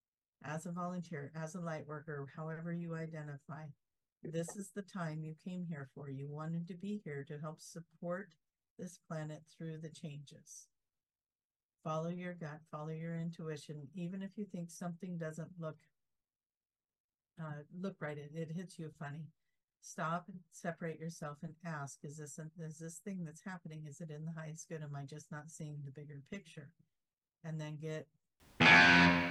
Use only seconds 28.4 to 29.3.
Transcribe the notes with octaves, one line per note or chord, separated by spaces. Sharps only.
E2
F2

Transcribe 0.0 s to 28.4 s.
As a volunteer, as a light worker, however you identify, this is the time you came here for. You wanted to be here to help support this planet through the changes. Follow your gut, follow your intuition, even if you think something doesn't look uh, look right, it, it hits you funny. Stop and separate yourself and ask, is this, is this thing that's happening, is it in the highest good? Am I just not seeing the bigger picture? And then get